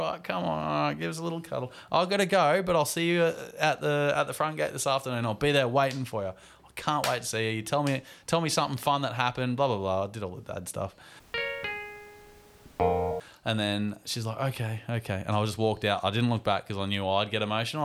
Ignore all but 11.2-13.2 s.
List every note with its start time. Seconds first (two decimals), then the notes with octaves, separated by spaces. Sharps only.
11.34 A#4 C#5
11.64 G#4
12.80 F2 A#4 D#5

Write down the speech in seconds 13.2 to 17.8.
and then she's like, "Okay, okay," and I just walked out. I didn't look back because I knew I'd get emotional.